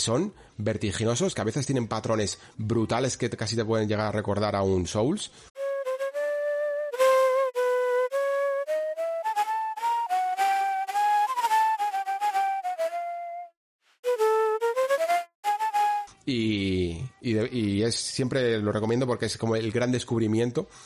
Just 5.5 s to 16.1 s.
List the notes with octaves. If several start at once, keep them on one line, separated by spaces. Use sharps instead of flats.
C#5
C5
C#5
D5
B4
C5
B4
C#5
D#5
E5
A5
G#5
A5
A5
A#5
F#5
G5
G5
G#5
C6
B5
A#5
A5
G#5
G5
G5
G#5
G5
F#5
E5
F5
B4
A4
A#4
C5
C#5
E5
F5
G#5
A5
G#5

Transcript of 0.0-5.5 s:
son vertiginosos, que a veces tienen patrones brutales que casi te pueden llegar a recordar a un Souls